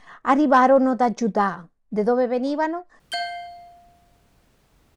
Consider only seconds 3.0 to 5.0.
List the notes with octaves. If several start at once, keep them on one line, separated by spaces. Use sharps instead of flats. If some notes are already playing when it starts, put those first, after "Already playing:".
F5 G6 G7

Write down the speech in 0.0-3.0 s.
arrivarono da Giuda. Da dove venivano?